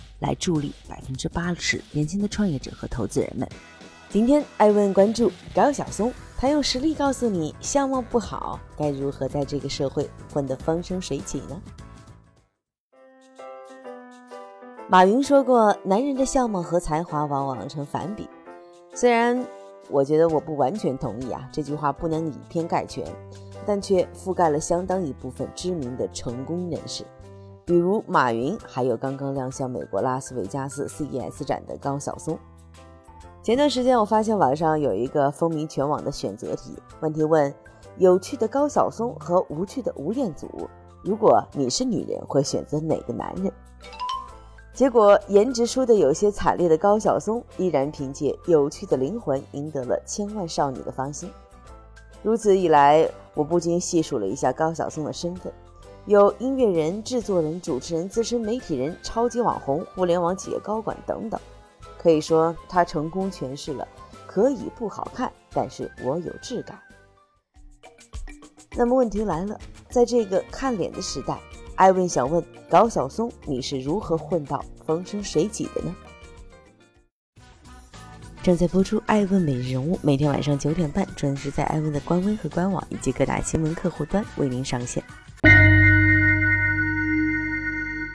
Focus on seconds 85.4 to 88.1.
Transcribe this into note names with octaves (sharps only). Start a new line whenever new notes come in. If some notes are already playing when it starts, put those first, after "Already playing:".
G1 D#4 F#6 A#6 C7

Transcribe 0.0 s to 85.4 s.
来助力百分之八十年轻的创业者和投资人们。今天爱问关注高晓松，他用实力告诉你，相貌不好，该如何在这个社会混得风生水起呢？马云说过，男人的相貌和才华往往成反比。虽然我觉得我不完全同意啊，这句话不能以偏概全，但却覆盖了相当一部分知名的成功人士，比如马云，还有刚刚亮相美国拉斯维加斯 CES 展的高晓松。前段时间我发现网上有一个风靡全网的选择题，问题问：有趣的高晓松和无趣的吴彦祖，如果你是女人，会选择哪个男人？结果，颜值输得有些惨烈的高晓松，依然凭借有趣的灵魂赢得了千万少女的芳心。如此一来，我不禁细数了一下高晓松的身份：有音乐人、制作人、主持人、资深媒体人、超级网红、互联网企业高管等等。可以说，他成功诠释了“可以不好看，但是我有质感”。那么问题来了，在这个看脸的时代。艾问想问高晓松，你是如何混到风生水起的呢？正在播出《艾问每日人物》，每天晚上九点半准时在艾问的官微和官网以及各大新闻客户端为您上线。